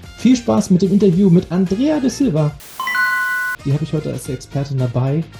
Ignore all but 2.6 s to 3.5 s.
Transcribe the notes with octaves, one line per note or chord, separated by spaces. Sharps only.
C6
B6
F#6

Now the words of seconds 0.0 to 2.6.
Viel Spaß mit dem Interview mit Andrea de Silva.